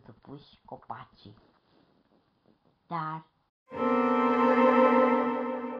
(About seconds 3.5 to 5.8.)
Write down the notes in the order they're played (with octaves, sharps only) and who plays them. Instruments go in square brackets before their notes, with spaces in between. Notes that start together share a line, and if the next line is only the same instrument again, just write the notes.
[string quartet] B3 C4 D4 A4 A#4 C5